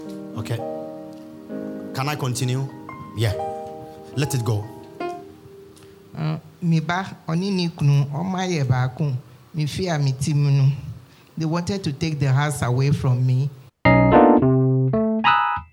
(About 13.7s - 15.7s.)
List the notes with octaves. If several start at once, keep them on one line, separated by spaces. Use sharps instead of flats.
B1 C#4 D#5 A#5 C7
A#3 B3 D4 D#4 F4 A4
C3
A3
G#5 A#5 B5 D#6 E6 F#6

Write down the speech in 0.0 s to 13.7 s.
Okay. Can I continue? Yeah. Let it go. uh, they wanted to take the house away from me